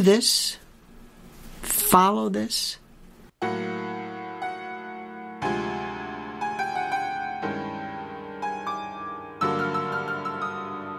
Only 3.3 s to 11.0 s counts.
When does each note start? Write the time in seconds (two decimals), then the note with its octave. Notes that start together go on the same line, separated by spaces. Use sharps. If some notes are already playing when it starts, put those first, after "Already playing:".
3.42 A2 F#3 A#3 F#5
4.42 F#5
5.42 D2 C3 F3 G#3 G#5
6.41 G#5
6.59 G5
6.75 F#5
6.92 G5
7.42 G2 D#3 G#3 C#4 E4
8.42 G#5
8.67 D6
9.41 G2 D3 F#3 A#3 E6
9.59 F6
9.74 E6
9.92 F6
10.08 F6
10.25 E6
10.42 D#6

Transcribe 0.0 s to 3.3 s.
this, follow this,